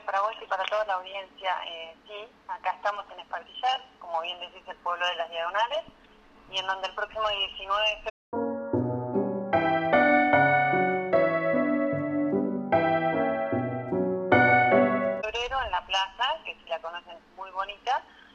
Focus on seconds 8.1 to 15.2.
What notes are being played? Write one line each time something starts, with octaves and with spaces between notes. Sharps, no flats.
A#3 C#4
B2
G3 C#4
E3 E5 G5
B3 D4 D5 F#5
C#3 D5 F#5
F#3 C#4
E3 C#5 E5
B3 D4
D3
G3 B3
E3 E5 G5
A#3 C#4
B2
F#3 C#4
B2 D5 F#5
G3 B3 C#5 E5